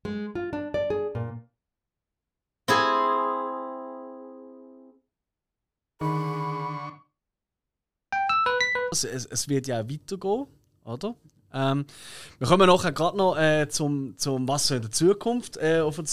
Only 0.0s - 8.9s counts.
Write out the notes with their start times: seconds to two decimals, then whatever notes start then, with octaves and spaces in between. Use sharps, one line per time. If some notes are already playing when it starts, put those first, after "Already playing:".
0.05 G#3
0.35 F4
0.53 D4
0.74 D5
0.90 G#4
1.15 A#2
2.68 C4 E4 G#4
6.01 D3 D#3 G#4 B5 C#6
8.12 G5
8.29 E6
8.46 B4
8.61 B6
8.75 B4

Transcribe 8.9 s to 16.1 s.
Es, es, es wird ja auch weitergehen, oder? Ähm, wir kommen nachher gerade noch äh, zum, zum, was so in der Zukunft äh, auf uns